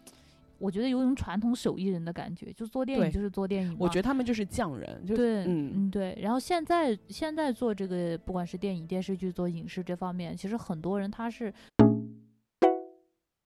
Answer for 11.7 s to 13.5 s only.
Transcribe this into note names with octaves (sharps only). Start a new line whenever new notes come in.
A#2 A3 C#4 D4 G#4
E4 F#4 B4 E5 F#5